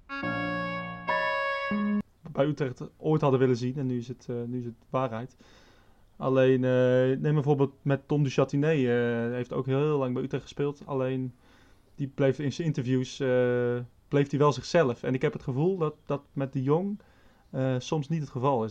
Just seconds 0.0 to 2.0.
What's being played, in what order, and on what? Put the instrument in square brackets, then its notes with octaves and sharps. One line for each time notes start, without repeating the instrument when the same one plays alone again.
[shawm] C#4
[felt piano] A#1 [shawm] C#5
[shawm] C#5 [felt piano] D#5 B5 A6
[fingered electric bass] G#3